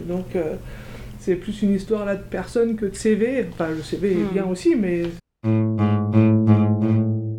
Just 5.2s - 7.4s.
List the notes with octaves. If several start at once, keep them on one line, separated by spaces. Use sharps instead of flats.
A2
G#2
A2
G#2
A2